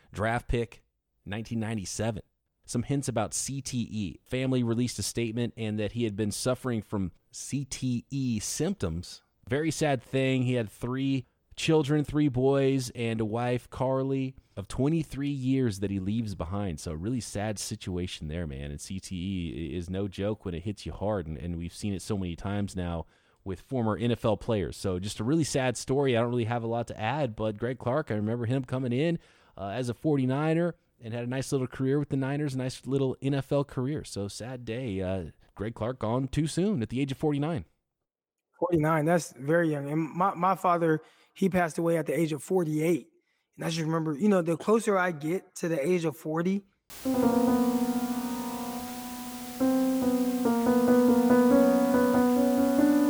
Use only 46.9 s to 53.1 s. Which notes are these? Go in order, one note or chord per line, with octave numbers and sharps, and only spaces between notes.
C4
B3
A#3
B3
B3
C4
B3
A#3
B3
B3
A#3
B3
C#4
B3
B3
C#4
C#4
D4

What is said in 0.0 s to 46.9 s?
draft pick, 1997. Some hints about CTE. Family released a statement and that he had been suffering from CTE symptoms. Very sad thing. He had three children, three boys, and a wife, Carly, of 23 years that he leaves behind. So, a really sad situation there, man. And CTE is no joke when it hits you hard. And, and we've seen it so many times now with former NFL players. So just a really sad story. I don't really have a lot to add, but Greg Clark, I remember him coming in uh, as a 49er and had a nice little career with the Niners, a nice little NFL career. So sad day. Uh, Greg Clark gone too soon at the age of 49. 49, that's very young. And my, my father, he passed away at the age of 48. And I just remember, you know, the closer I get to the age of 40,